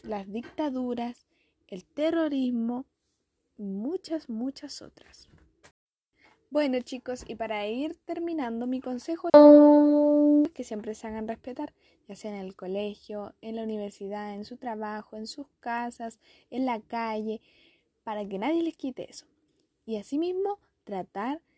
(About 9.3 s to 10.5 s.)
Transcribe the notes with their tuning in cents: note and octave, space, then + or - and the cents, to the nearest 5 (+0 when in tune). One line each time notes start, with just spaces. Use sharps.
D4 +5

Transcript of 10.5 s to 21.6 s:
es que siempre se hagan respetar, ya sea en el colegio, en la universidad, en su trabajo, en sus casas, en la calle, para que nadie les quite eso. Y asimismo, tratar